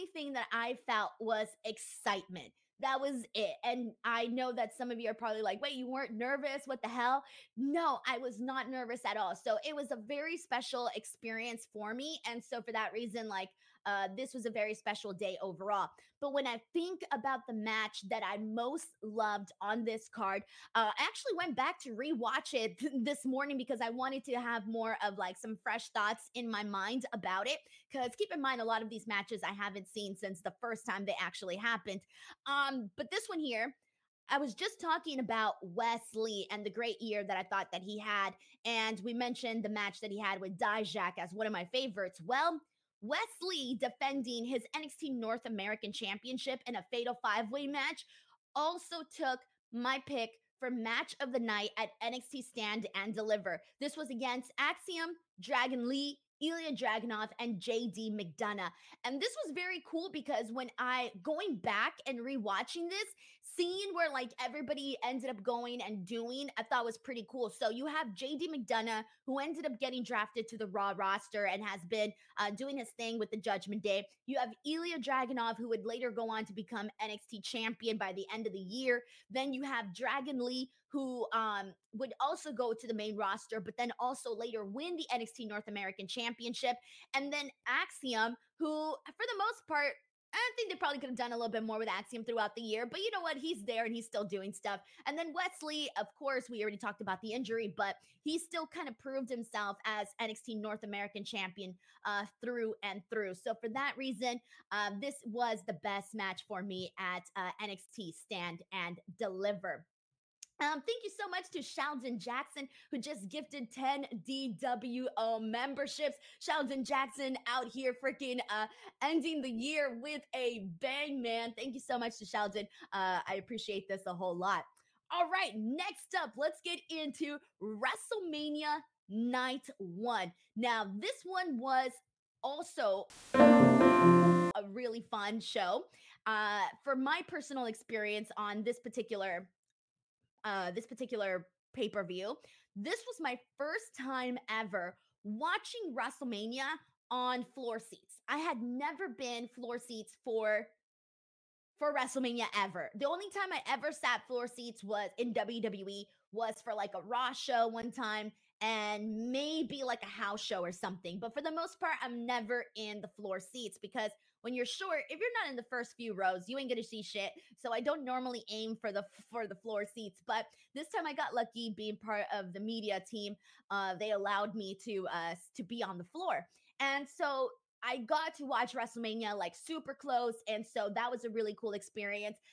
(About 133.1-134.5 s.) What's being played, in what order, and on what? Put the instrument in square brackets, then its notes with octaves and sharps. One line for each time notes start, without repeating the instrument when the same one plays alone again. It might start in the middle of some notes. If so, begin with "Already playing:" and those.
[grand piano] C4
[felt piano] A#3 [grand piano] D4
[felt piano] C3
[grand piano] C4 [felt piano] F4
[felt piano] F3
F3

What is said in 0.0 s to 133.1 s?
thing that I felt was excitement that was it. And I know that some of you are probably like, wait, you weren't nervous? What the hell? No, I was not nervous at all. So it was a very special experience for me. And so for that reason, like, uh, this was a very special day overall. But when I think about the match that I most loved on this card, uh, I actually went back to rewatch it this morning because I wanted to have more of like some fresh thoughts in my mind about it. Because keep in mind, a lot of these matches I haven't seen since the first time they actually happened. Um, but this one here, I was just talking about Wes Lee and the great year that I thought that he had. And we mentioned the match that he had with Dijak as one of my favorites. Well, Wes Lee defending his NXT North American Championship in a fatal five way match also took my pick for match of the night at NXT Stand and Deliver. This was against Axiom, Dragon Lee, Ilja Dragunov and JD McDonagh. And this was very cool because when I going back and rewatching this, seeing where like everybody ended up going and doing, I thought was pretty cool. So you have JD McDonagh who ended up getting drafted to the Raw roster and has been uh, doing his thing with the Judgment Day. You have Ilja Dragunov who would later go on to become NXT champion by the end of the year. Then you have Dragon Lee who um, would also go to the main roster, but then also later win the NXT North American Championship. And then Axiom, who for the most part, I think they probably could have done a little bit more with Axiom throughout the year, but you know what? He's there and he's still doing stuff. And then Wes Lee, of course, we already talked about the injury, but he still kind of proved himself as NXT North American champion uh, through and through. So for that reason, uh, this was the best match for me at uh, NXT Stand and Deliver. Um, thank you so much to Sheldon Jackson, who just gifted 10 DWO memberships. Sheldon Jackson out here freaking uh, ending the year with a bang, man. Thank you so much to Sheldon. Uh, I appreciate this a whole lot. All right, next up, let's get into WrestleMania Night One. Now, this one was also